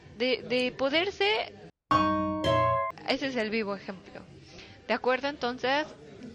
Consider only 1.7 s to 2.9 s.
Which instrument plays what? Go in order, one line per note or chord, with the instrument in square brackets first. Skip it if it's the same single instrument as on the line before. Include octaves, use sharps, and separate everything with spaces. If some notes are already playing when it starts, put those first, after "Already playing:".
[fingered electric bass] A1 F#2 G3 [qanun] D#4 [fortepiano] C#6
[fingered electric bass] F2 A#2 [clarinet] C#5 [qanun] E5 C6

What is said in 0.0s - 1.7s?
de, de poderse,